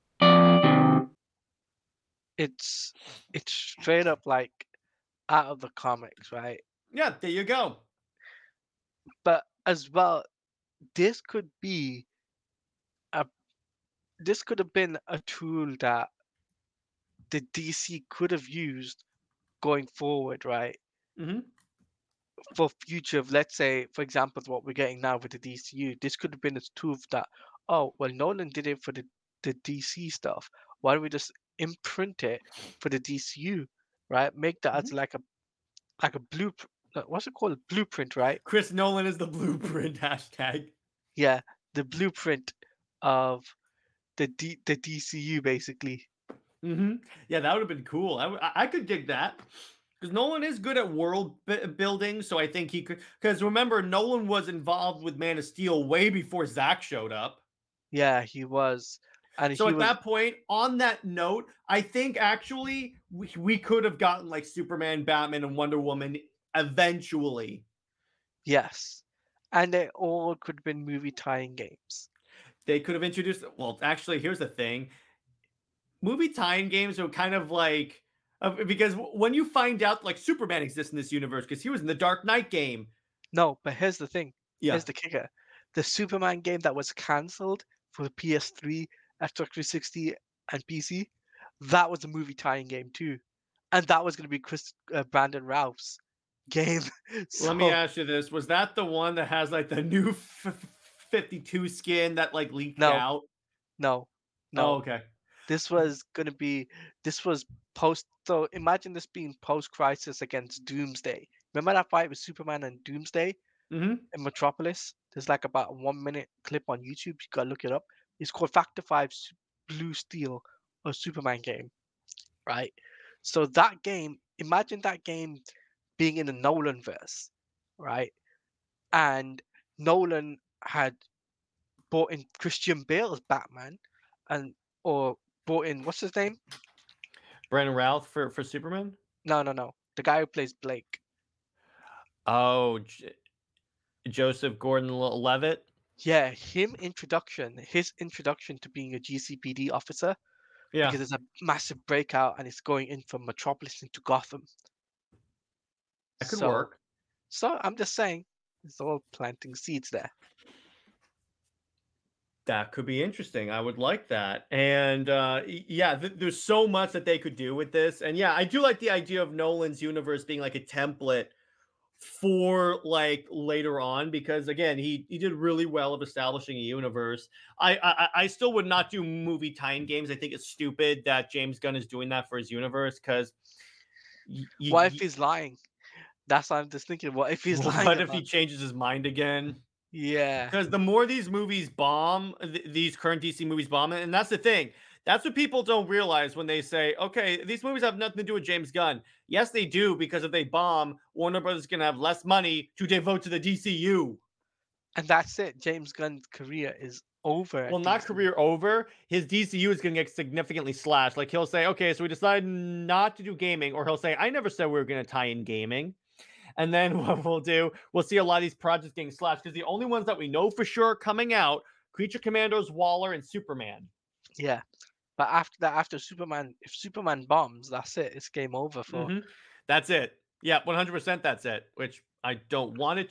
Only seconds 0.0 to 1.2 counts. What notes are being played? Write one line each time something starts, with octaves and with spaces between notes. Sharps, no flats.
F2 D5
C3 D#3